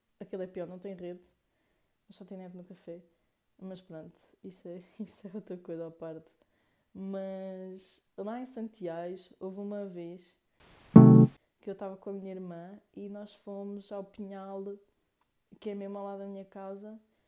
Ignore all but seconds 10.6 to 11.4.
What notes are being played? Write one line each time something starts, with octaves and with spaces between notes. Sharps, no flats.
C3 D#3 F#3 A3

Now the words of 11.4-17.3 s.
que eu estava com a minha irmã e nós fomos ao Pinhal, que é mesmo ao lado da minha casa,